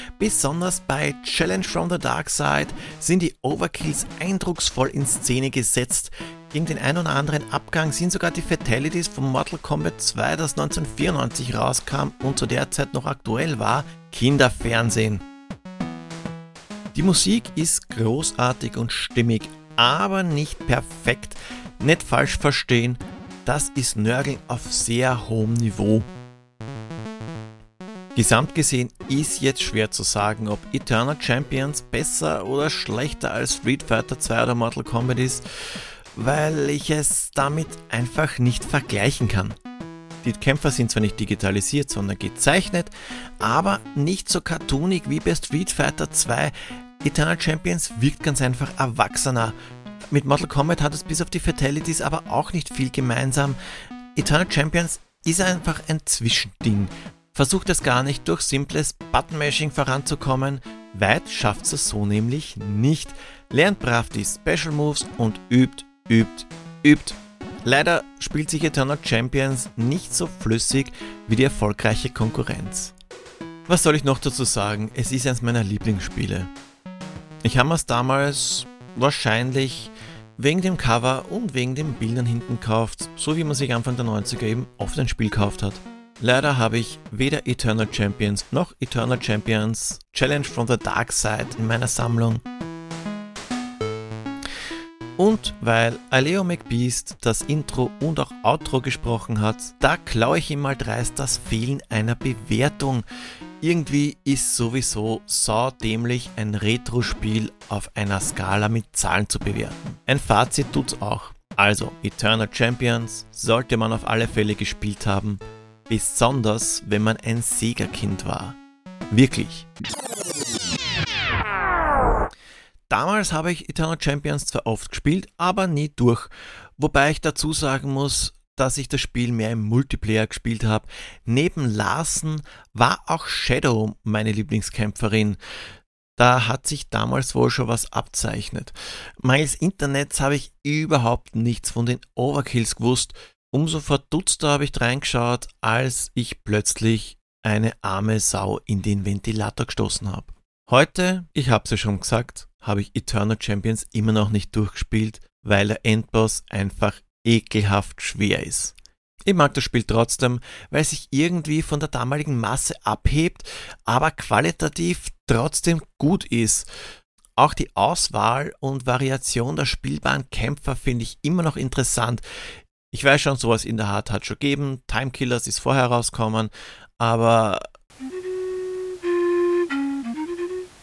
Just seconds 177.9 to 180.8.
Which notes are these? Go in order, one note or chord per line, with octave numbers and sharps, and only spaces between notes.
C4
F#4
F#4
F4
C#4
A#3
D#4
F4
F4
F#4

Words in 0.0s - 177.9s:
Besonders bei Challenge from the Dark Side sind die Overkills eindrucksvoll in Szene gesetzt. Gegen den ein oder anderen Abgang sind sogar die Fatalities von Mortal Kombat 2, das 1994 rauskam und zu der Zeit noch aktuell war, Kinderfernsehen. Die Musik ist großartig und stimmig, aber nicht perfekt. Nicht falsch verstehen, das ist Nörgeln auf sehr hohem Niveau. Gesamt gesehen ist jetzt schwer zu sagen, ob Eternal Champions besser oder schlechter als Street Fighter 2 oder Mortal Kombat ist weil ich es damit einfach nicht vergleichen kann. Die Kämpfer sind zwar nicht digitalisiert, sondern gezeichnet, aber nicht so cartoonig wie bei Street Fighter 2. Eternal Champions wirkt ganz einfach erwachsener. Mit Mortal Kombat hat es bis auf die Fatalities aber auch nicht viel gemeinsam. Eternal Champions ist einfach ein Zwischending. Versucht es gar nicht durch simples Button-Mashing voranzukommen. Weit schafft es so nämlich nicht. Lernt brav die Special Moves und übt übt, übt. Leider spielt sich Eternal Champions nicht so flüssig wie die erfolgreiche Konkurrenz. Was soll ich noch dazu sagen? Es ist eines meiner Lieblingsspiele. Ich habe es damals wahrscheinlich wegen dem Cover und wegen den Bildern hinten gekauft, so wie man sich Anfang der 90er eben oft ein Spiel gekauft hat. Leider habe ich weder Eternal Champions noch Eternal Champions Challenge from the Dark Side in meiner Sammlung. Und weil Aleo McBeast das Intro und auch Outro gesprochen hat, da klaue ich ihm mal dreist das Fehlen einer Bewertung. Irgendwie ist sowieso saudämlich ein Retro-Spiel auf einer Skala mit Zahlen zu bewerten. Ein Fazit tut's auch. Also, Eternal Champions sollte man auf alle Fälle gespielt haben, besonders wenn man ein Sega-Kind war. Wirklich. Damals habe ich Eternal Champions zwar oft gespielt, aber nie durch. Wobei ich dazu sagen muss, dass ich das Spiel mehr im Multiplayer gespielt habe. Neben Larsen war auch Shadow meine Lieblingskämpferin. Da hat sich damals wohl schon was abzeichnet. Mangels Internets habe ich überhaupt nichts von den Overkills gewusst. Umso verdutzter habe ich reingeschaut, als ich plötzlich eine arme Sau in den Ventilator gestoßen habe. Heute, ich habe es ja schon gesagt, habe ich Eternal Champions immer noch nicht durchgespielt, weil der Endboss einfach ekelhaft schwer ist. Ich mag das Spiel trotzdem, weil es sich irgendwie von der damaligen Masse abhebt, aber qualitativ trotzdem gut ist. Auch die Auswahl und Variation der spielbaren Kämpfer finde ich immer noch interessant. Ich weiß schon, sowas in der Art hat schon gegeben. Time Killers ist vorher rausgekommen, aber